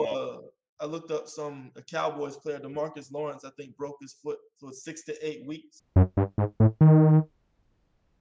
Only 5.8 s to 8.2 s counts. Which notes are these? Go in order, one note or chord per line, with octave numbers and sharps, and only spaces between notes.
F#2
G2
G#2
A2
D#3